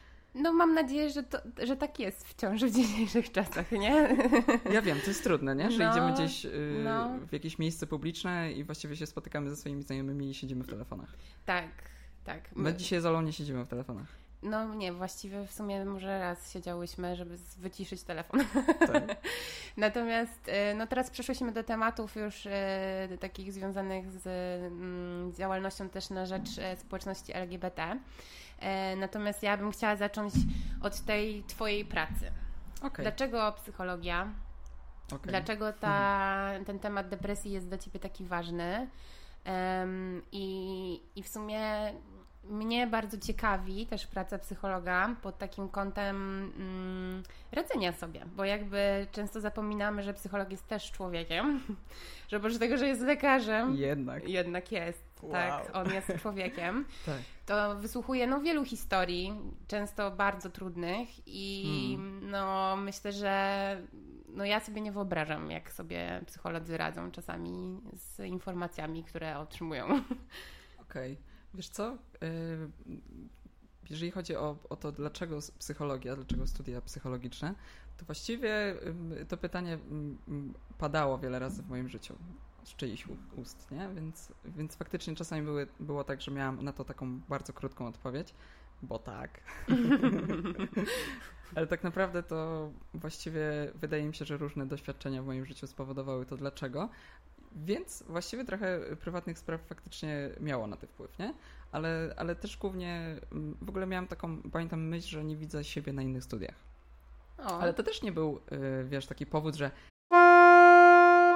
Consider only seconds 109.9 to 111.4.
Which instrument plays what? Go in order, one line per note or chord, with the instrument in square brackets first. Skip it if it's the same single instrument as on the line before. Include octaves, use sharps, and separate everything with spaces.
[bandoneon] F4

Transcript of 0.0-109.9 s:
No mam nadzieję, że, to, że tak jest wciąż w dzisiejszych czasach, nie? Ja wiem, to jest trudne, nie? Że no, idziemy gdzieś yy, no. w jakieś miejsce publiczne i właściwie się spotykamy ze swoimi znajomymi i siedzimy w telefonach. Tak, tak. My, My dzisiaj z Olą nie siedzimy w telefonach. No nie, właściwie w sumie może raz siedziałyśmy, żeby wyciszyć telefon. Tak. Natomiast y, no teraz przeszłyśmy do tematów już y, takich związanych z mm, działalnością też na rzecz y, społeczności LGBT. Natomiast ja bym chciała zacząć od tej Twojej pracy. Okay. Dlaczego psychologia? Okay. Dlaczego ta, ten temat depresji jest dla Ciebie taki ważny? Um, i, I w sumie mnie bardzo ciekawi też praca psychologa pod takim kątem mm, radzenia sobie, bo jakby często zapominamy, że psycholog jest też człowiekiem, że oprócz tego, że jest lekarzem, jednak, jednak jest, wow. tak, on jest człowiekiem, tak. to wysłuchuje no, wielu historii, często bardzo trudnych i hmm. no myślę, że no, ja sobie nie wyobrażam, jak sobie psycholodzy radzą czasami z informacjami, które otrzymują. Okej. Okay. Wiesz co? Y, jeżeli chodzi o, o to, dlaczego psychologia, dlaczego studia psychologiczne, to właściwie to pytanie padało wiele razy w moim życiu z czyichś ust, nie? Więc, więc faktycznie czasami były, było tak, że miałam na to taką bardzo krótką odpowiedź, bo tak. Ale tak naprawdę to właściwie wydaje mi się, że różne doświadczenia w moim życiu spowodowały to dlaczego. Więc właściwie trochę prywatnych spraw faktycznie miało na to wpływ, nie? Ale, ale też głównie mm, w ogóle miałam taką, pamiętam myśl, że nie widzę siebie na innych studiach. O. Ale to też nie był, y, wiesz, taki powód, że